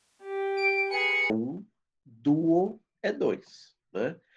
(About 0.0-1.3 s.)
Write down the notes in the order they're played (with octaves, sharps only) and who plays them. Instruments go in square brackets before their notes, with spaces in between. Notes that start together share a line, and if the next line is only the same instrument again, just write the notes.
[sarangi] G4
[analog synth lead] D7
[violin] G#4 [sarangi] B4 [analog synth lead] C#7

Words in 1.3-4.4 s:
um, duo é dois. Né?